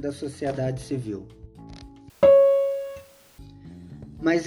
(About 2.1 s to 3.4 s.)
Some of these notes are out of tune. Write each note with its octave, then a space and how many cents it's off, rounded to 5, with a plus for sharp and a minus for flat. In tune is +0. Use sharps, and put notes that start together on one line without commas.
C#5 -10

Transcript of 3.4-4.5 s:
Mas